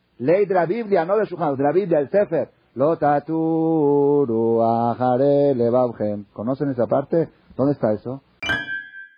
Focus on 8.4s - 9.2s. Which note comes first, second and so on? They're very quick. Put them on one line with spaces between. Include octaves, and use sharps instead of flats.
D7 F#7 G6 G#6